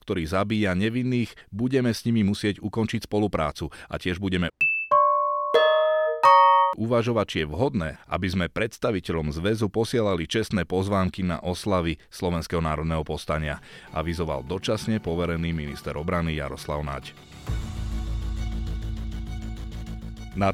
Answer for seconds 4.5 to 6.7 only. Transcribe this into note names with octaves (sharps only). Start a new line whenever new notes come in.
E7
D5 C6 C#6
A#4 D#5
C#5 A#5 C#6 D#6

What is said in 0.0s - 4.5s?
ktorý zabíja nevinných, budeme s nimi musieť ukončiť spoluprácu a tiež budeme